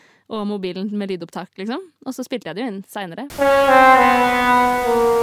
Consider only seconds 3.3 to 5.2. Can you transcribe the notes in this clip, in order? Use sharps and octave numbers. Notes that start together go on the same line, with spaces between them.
C#4
C4
B3
A#3